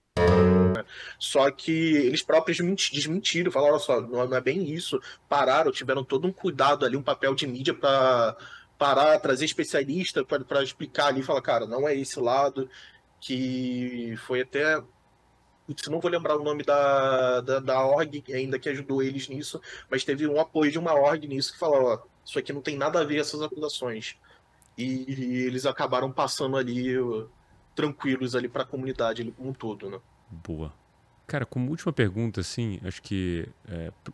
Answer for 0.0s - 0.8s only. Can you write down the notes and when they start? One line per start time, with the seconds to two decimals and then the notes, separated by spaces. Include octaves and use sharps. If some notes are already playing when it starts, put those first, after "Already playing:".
0.17 F2
0.27 F#2